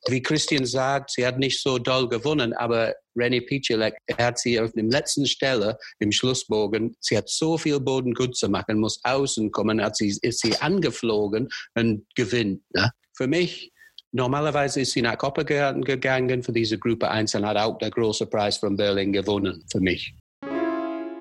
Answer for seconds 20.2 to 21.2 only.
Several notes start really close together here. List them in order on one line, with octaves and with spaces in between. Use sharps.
C#4 G#4 E4 F4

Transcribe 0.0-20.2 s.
Wie Christian sagt, sie hat nicht so doll gewonnen, aber Renny Picelek, er hat sie auf dem letzten Stelle im Schlussbogen, sie hat so viel Boden gut zu machen, muss außen kommen, hat sie, ist sie angeflogen und gewinnt. Ne? Für mich, normalerweise ist sie nach Hoppegarten gegangen für diese Gruppe 1 und hat auch den großen Preis von Berlin gewonnen für mich.